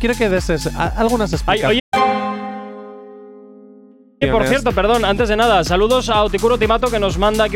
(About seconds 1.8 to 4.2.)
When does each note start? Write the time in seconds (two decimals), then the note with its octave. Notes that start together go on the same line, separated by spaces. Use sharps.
1.93 G#3 B3 C4 G5 C6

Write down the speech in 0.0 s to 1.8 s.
Quiero que des algunas Ay, explicaciones.